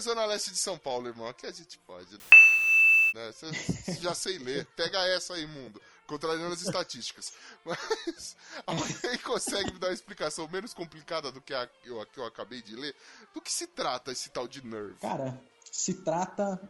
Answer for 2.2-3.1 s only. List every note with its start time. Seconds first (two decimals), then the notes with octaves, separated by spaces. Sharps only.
2.32 E7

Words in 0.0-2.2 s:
Zona Leste de São Paulo, irmão. Aqui a gente pode,